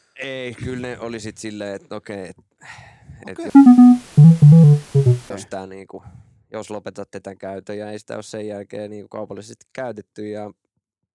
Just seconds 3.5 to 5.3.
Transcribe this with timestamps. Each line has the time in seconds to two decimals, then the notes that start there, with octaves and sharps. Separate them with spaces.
3.55 C#4
3.66 B3
3.78 B3
4.17 D3
4.24 E3
4.42 D3
4.52 E3
4.64 D3
4.95 C#3
5.06 B2